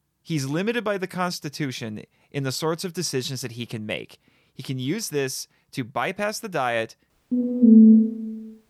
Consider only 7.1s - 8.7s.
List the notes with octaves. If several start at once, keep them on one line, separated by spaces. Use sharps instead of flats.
B3
A3